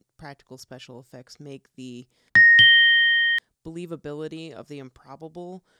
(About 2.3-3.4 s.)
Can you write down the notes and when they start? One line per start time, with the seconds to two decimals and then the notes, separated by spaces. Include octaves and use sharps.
2.35 A#6
2.59 G7